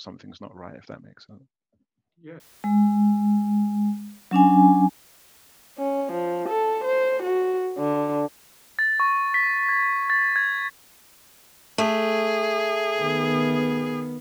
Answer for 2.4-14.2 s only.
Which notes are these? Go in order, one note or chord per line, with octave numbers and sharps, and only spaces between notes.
G#3
F#3 C#4 D4 G#5
C#4
F3
A4
C5
F#4
D3
A6
C#6
B6
G#6
A6
G#6
A3 G#4
D#3 B3